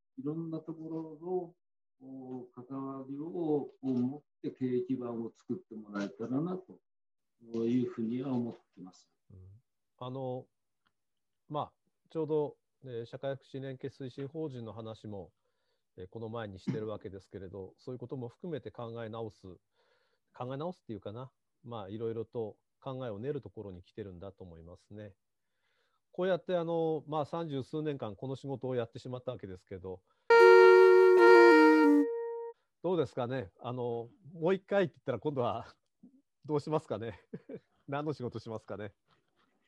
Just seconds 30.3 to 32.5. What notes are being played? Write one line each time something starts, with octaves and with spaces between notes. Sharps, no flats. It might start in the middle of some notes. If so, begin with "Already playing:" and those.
Already playing: A#4
F#4
F4 A#4
F#4
F4
D#4
D4